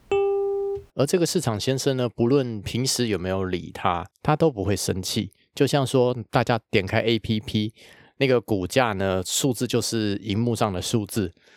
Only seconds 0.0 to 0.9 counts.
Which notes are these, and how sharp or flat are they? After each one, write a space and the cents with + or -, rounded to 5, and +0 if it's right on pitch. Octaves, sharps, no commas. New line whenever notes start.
G4 +25